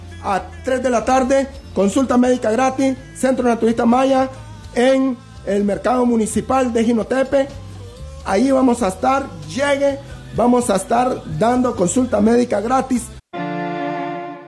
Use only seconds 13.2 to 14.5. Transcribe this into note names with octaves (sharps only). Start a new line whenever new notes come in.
D3 F3 D4 F4